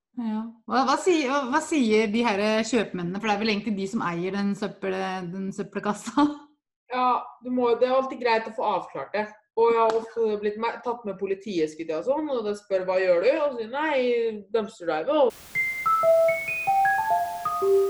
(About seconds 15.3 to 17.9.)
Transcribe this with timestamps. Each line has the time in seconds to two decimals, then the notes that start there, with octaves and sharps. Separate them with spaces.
15.55 C7
15.86 E6
16.03 E5
16.28 C#7
16.48 D#7
16.67 G5
16.85 G#6
16.98 A5
17.10 F5
17.45 D#6
17.62 G4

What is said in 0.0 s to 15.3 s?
Ja. Hva, hva, sier, hva, hva, sier, de her kjøpmennene, for det er vel egentlig de som eier den, søppel, den søppelkassa? Ja, må, det er alltid greit å få avklart det. Og jeg har også blitt tatt med politiet, og sånn, og de spør hva gjør du? Og så sier nei, dumpster driver.